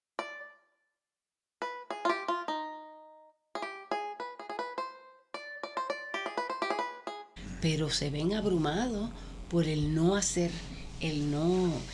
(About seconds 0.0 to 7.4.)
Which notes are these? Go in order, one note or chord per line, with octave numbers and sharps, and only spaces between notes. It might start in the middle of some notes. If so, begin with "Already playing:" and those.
D5
B4
G#4
F4
G4
F4
D#4
G#4
G4
G#4
B4
G#4
G#4
B4
C5
D5
D5
C5
D5
G4
G#4
B4
C5
G4
G#4
B4
G#4